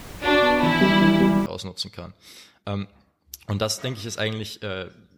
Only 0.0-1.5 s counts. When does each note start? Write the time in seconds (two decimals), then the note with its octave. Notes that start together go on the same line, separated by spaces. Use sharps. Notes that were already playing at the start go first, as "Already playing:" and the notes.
0.24 D4 F#4
0.42 B3
0.62 E3 E4
0.81 G3
1.01 E3
1.20 G3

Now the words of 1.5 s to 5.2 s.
ausnutzen kann. Ähm, und das, denke ich, ist eigentlich äh,